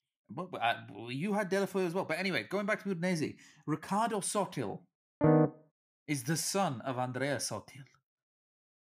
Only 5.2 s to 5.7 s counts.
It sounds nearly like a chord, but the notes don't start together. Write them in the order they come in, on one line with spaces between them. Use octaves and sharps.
D4 D#3 B3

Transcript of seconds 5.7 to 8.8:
is the son of Andrea Sottil.